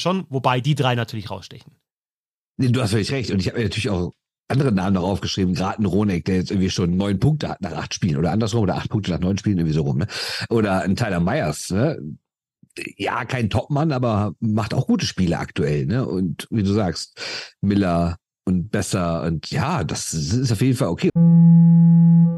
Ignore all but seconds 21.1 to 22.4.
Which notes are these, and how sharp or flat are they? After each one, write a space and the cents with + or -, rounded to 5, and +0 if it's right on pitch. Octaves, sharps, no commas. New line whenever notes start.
E3 +30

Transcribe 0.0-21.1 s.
schon, wobei die drei natürlich rausstechen. Du hast völlig recht. Und ich habe mir natürlich auch andere Namen noch aufgeschrieben, gerade ein Ronek, der jetzt irgendwie schon neun Punkte hat nach acht Spielen oder andersrum oder acht Punkte nach neun Spielen irgendwie so rum, ne? Oder ein Tyler Myers, ne? Ja, kein Topmann, aber macht auch gute Spiele aktuell, ne? Und wie du sagst, Miller und besser und ja, das ist auf jeden Fall okay.